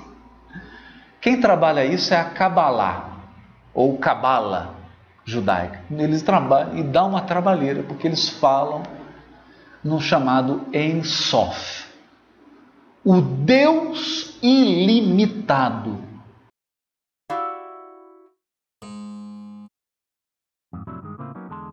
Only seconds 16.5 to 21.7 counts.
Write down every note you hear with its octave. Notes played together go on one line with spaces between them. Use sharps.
E4 F#4 G4 D5 E5 F5
G#2
F2 G#2
F2 A2 C3 F#3 D4 E4
G2 D#3 G#3
A2 C#3 A#3 C4 E4 F4
F#3 A#3 B3 C#4 D#4
E2 D3 G#3 A5 C6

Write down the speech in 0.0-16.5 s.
Quem trabalha isso é a Kabbalah, ou Kabbalah judaica. Eles trabalham e dá uma trabalheira, porque eles falam no chamado Ensof o Deus ilimitado.